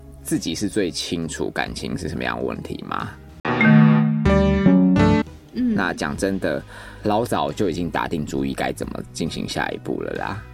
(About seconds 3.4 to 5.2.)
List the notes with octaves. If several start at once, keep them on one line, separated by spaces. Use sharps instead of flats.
D#2 B2
D#3 A3
D2 G3 D5
F#3 C#4
C2 G2 F3 A3 D4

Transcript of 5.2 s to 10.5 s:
嗯，那讲真的，老早就已经打定主意该怎么进行下一步了啦。